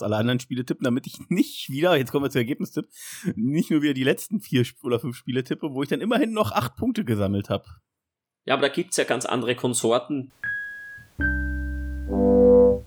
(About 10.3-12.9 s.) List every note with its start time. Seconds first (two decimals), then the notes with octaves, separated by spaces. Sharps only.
10.44 G#6
11.19 C2 D4 G6
12.09 G2 B3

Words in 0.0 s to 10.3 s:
alle anderen Spiele tippen, damit ich nicht wieder, jetzt kommen wir zu Ergebnistipp, nicht nur wieder die letzten vier oder fünf Spiele tippe, wo ich dann immerhin noch acht Punkte gesammelt habe. Ja, aber da gibt's ja ganz andere Konsorten,